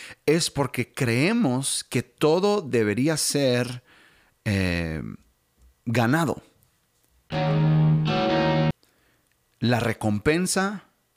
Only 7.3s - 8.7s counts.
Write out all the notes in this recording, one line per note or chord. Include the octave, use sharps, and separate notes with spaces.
D#2 D#3 F#3 D4 F#4
G#3 D#4
E3 F#3 G3 A3 F#4
D#2 D#4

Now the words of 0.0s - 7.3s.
es porque creemos que todo debería ser eh, ganado.